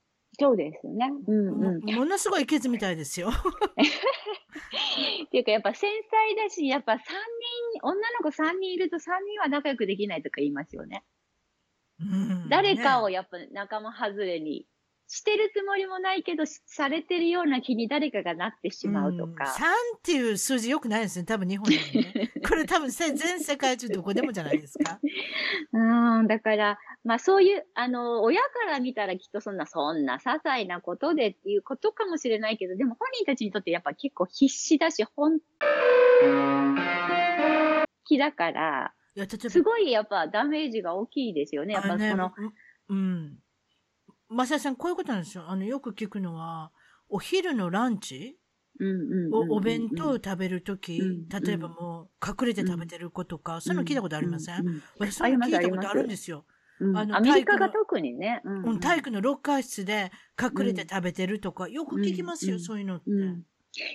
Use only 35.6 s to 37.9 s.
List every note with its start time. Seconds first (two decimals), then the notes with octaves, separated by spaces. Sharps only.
35.63 C5 D5
35.81 B4 C5
36.21 C#3
36.78 F3
37.09 F4
37.39 D4 D#4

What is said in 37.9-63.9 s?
気だから、いやすごいやっぱダメージが大きいですよね。やっぱその、ね、うん。マサさん、こういうことなんですよ。あの、よく聞くのは、お昼のランチお弁当を食べるとき、例えばもう隠れて食べてる子とか、そういうの聞いたことありません？私それ聞いたことあるんですよ。あの、アメリカが特にね。うん、体育のロッカー室で隠れて食べてるとか、よく聞きますよ、そういうのって。